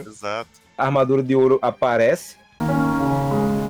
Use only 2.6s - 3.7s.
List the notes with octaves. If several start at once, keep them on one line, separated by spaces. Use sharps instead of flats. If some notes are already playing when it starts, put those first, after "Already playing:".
Already playing: D#3 A#3
C#4
C#3
G#3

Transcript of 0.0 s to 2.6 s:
Exato. A armadura de ouro aparece.